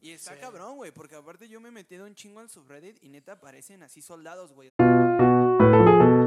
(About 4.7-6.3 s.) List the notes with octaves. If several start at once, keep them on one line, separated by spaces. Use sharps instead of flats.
B2 F4
B2 F#4
A2 B4
A4
F3
G#4
B2 A4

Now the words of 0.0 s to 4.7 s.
Y está Sí. cabrón, güey, porque aparte yo me he metido un chingo al subreddit y neta aparecen así soldados, güey.